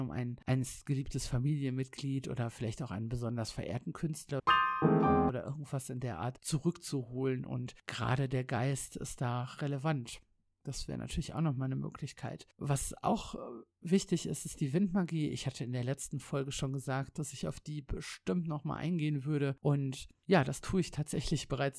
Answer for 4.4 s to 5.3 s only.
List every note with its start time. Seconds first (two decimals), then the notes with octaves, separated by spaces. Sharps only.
4.47 C6 D6 D#6 G6 A6 F7
4.82 D#3 E3 G#3 A3 C4
5.03 E2 G#3 C4 G5 D6